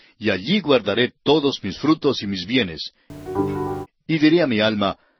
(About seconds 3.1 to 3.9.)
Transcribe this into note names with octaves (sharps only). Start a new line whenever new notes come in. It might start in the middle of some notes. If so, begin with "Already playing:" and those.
Already playing: F#2 D3
F#4
G2 D3 G4
F#4
G4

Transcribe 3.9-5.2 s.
Y diré a mi alma,